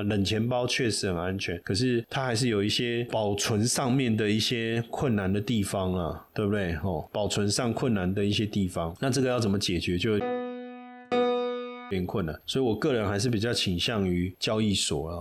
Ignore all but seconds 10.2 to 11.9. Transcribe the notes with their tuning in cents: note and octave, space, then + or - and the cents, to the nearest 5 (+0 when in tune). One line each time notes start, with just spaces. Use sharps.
B3 +0
B3 -15